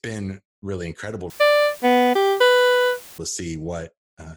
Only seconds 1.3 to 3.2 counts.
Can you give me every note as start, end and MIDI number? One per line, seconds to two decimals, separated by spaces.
1.40 1.69 74
1.83 2.15 59
2.15 2.35 67
2.41 2.93 71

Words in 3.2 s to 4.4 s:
to see what uh,